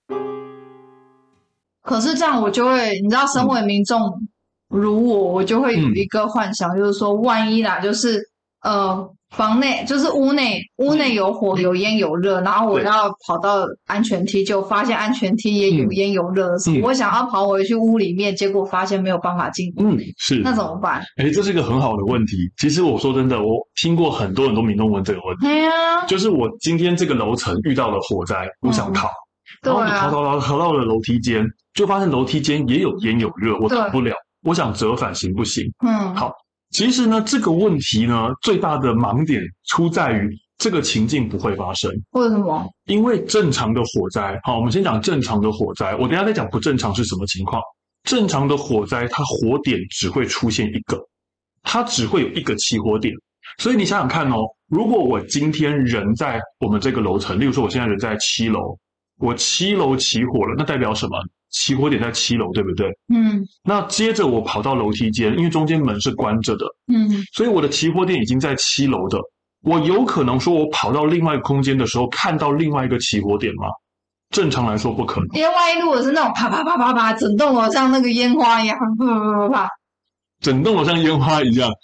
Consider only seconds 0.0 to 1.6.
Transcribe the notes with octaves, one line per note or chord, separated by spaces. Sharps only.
C3 G4 G#4 D6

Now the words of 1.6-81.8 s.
可是这样，我就会，你知道，身为民众如我，我就会有一个幻想，就是说，万一啦，就是呃。房内就是屋内，屋内有火、有烟、有热，然后我要跑到安全梯，就发现安全梯也有烟有热的时候，嗯、我想要跑回去屋里面，结果发现没有办法进。嗯，是。那怎么办？诶，这是一个很好的问题。其实我说真的，我听过很多很多民众问这个问题。对啊，就是我今天这个楼层遇到了火灾，我想逃，嗯、然后你逃逃逃逃到了楼梯间，就发现楼梯间也有烟有热，我逃不了。我想折返行不行？嗯，好。其实呢，这个问题呢，最大的盲点出在于这个情境不会发生。为什么？因为正常的火灾，好，我们先讲正常的火灾。我等一下再讲不正常是什么情况。正常的火灾，它火点只会出现一个，它只会有一个起火点。所以你想想看哦，如果我今天人在我们这个楼层，例如说我现在人在七楼，我七楼起火了，那代表什么？起火点在七楼，对不对？嗯。那接着我跑到楼梯间，因为中间门是关着的，嗯，所以我的起火点已经在七楼的。我有可能说，我跑到另外一个空间的时候，看到另外一个起火点吗？正常来说不可能。因为万一如果是那种啪啪啪啪啪，整栋楼像那个烟花一样，啪啪啪啪啪，整栋楼像烟花一样。